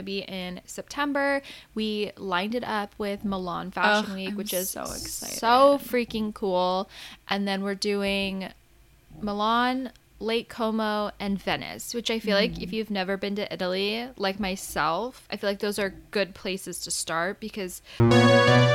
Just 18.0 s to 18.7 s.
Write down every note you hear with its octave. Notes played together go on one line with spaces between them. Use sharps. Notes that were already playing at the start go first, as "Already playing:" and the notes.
Already playing: A#2
B3 C#5
B3
B2 D5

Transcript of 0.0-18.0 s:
be in september we lined it up with milan fashion week I'm which is so excited. so freaking cool and then we're doing milan lake como and venice which i feel like Mm. if you've never been to italy like myself i feel like those are good places to start because